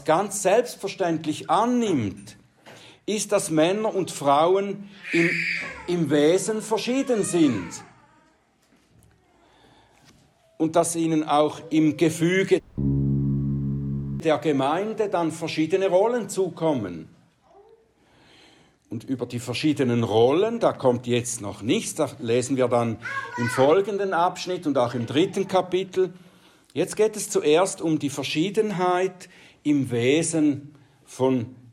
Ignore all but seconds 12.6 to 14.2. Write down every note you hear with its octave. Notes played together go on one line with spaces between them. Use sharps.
C#2